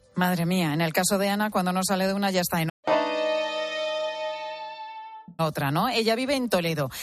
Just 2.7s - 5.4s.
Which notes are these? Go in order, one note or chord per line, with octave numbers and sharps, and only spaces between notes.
E3 A3 D4 D#4 A4 B4 D#5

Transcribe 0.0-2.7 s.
Madre mía, en el caso de Ana, cuando no sale de una ya está en